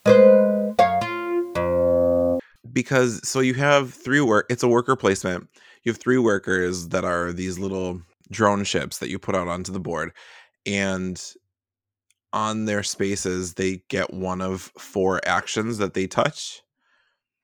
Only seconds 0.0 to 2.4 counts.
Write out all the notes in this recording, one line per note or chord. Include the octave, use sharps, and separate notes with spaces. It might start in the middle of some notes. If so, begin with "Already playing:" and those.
G#3 B4 C5
F#2 C#5 F5
F4
F2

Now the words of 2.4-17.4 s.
Because so you have three work, it's a worker placement you have three workers that are these little drone ships that you put out onto the board and on their spaces they get one of four actions that they touch